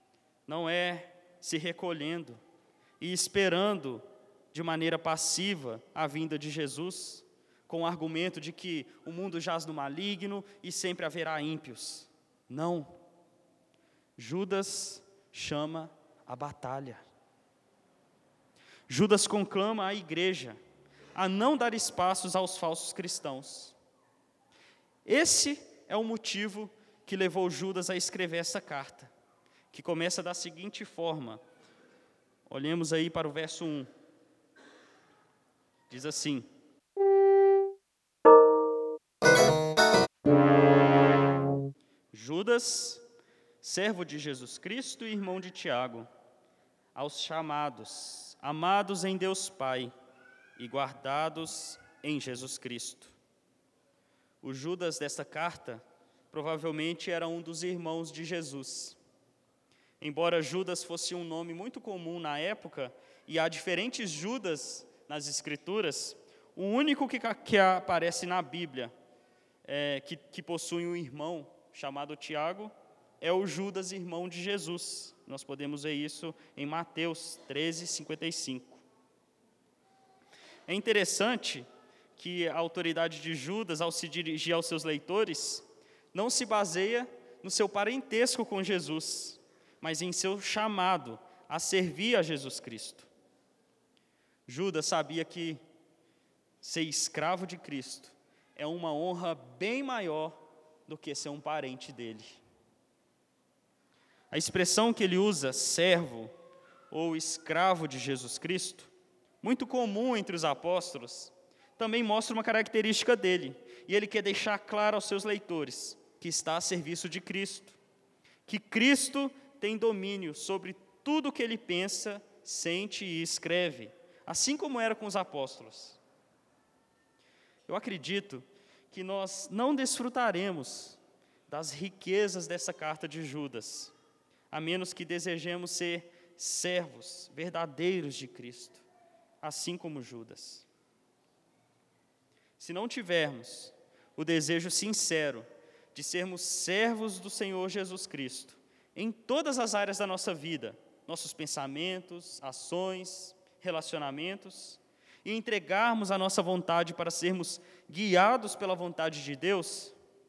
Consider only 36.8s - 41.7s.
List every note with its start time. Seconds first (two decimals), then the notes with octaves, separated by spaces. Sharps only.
36.98 G4
38.25 D#4 A#4 C5 D#5 A#5 D6
39.22 C2 D#3 B4 C5
39.35 C#2 B2 E5 G#5 B5 C#6
39.48 D#3
39.77 A3 D#4 F#4 A4
39.93 C2 F#2 F#3 B5
40.26 F2 C#3 D4 A4 C#5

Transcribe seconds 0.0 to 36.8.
não é se recolhendo e esperando de maneira passiva a vinda de Jesus, com o argumento de que o mundo jaz no maligno e sempre haverá ímpios. Não. Judas chama a batalha. Judas conclama a igreja a não dar espaços aos falsos cristãos. Esse é o motivo que levou Judas a escrever essa carta, que começa da seguinte forma. Olhemos aí para o verso 1. Diz assim: